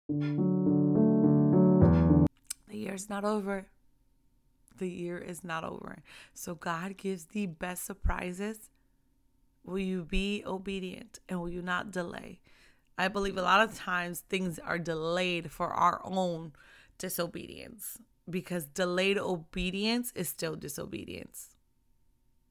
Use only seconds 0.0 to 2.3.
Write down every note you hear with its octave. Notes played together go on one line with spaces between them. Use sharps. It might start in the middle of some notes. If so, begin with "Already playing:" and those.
D3
F#3
D3
A3
D3
F#3
E2
D3